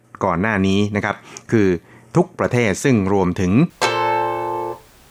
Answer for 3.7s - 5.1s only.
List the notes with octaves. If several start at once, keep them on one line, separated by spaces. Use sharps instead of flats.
A#2 A4 C5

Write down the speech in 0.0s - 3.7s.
ก่อนหน้านี้นะครับคือทุกประเทศซึ่งรวมถึง